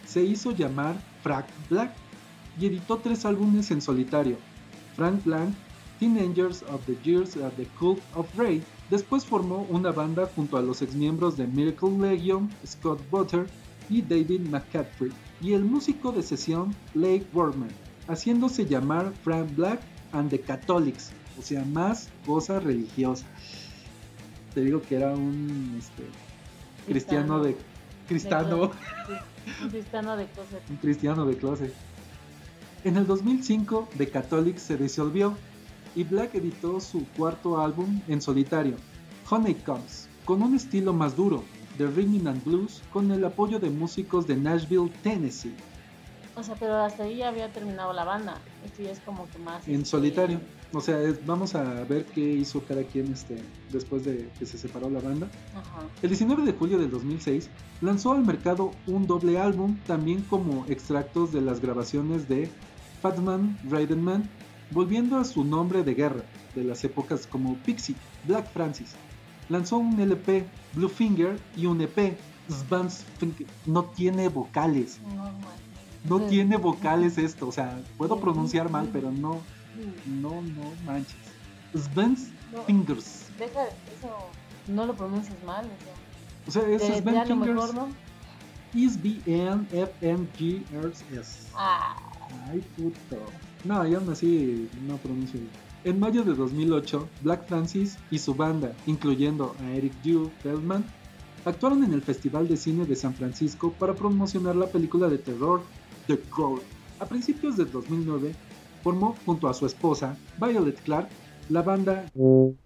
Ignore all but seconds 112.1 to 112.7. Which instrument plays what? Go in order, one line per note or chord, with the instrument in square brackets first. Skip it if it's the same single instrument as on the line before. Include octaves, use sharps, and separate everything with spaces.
[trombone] C3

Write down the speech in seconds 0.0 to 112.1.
se hizo llamar Frank Black y editó tres álbumes en solitario. Frank Blanc, Teenagers of the Years at the Cult of Ray. Después formó una banda junto a los exmiembros de Miracle Legion, Scott Butter y David McCaffrey, y el músico de sesión Blake Workman, haciéndose llamar Frank Black and the Catholics, o sea, más cosa religiosa. Te digo que era un este, cristiano de cristiano, Sí, Un cristiano de cosas. un cristiano de clase. En el 2005, The Catholics se disolvió y Black editó su cuarto álbum en solitario, Honeycombs, con un estilo más duro, de rhythm and blues, con el apoyo de músicos de Nashville, Tennessee. O sea, pero hasta ahí ya había terminado la banda. Esto ya es como que más. En este, solitario. O sea, es- vamos a ver qué hizo cada quien este, después de que se separó la banda. Ajá. El 19 de julio del 2006 lanzó al mercado un doble álbum, también como extractos de las grabaciones de Fatman Raidenman, volviendo a su nombre de guerra, de las épocas como Pixie, Black Francis. Lanzó un LP, Blue Finger, y un EP, Svans Finger. No tiene vocales, No, man. No tiene vocales esto, o sea, puedo pronunciar mal, pero no, no, no manches. Svans No, Fingers. deja eso. No lo pronuncias mal. O sea, O sea, es de, Sven de a lo Fingers. mejor, ¿no? is B-N-F-M-G-R-S. Ah, Ay, puto. No, y aún así no pronuncio bien. En mayo de 2008, Black Francis y su banda, incluyendo a Eric Dew Feldman, actuaron en el Festival de Cine de San Francisco para promocionar la película de terror The Crow. A principios de 2009, formó junto a su esposa, Violet Clark, la banda